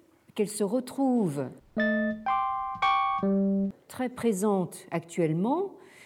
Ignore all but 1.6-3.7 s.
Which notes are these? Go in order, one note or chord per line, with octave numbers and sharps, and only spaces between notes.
A3 D#5 A6
G5 C6 D6
G5 C#6 D6
G3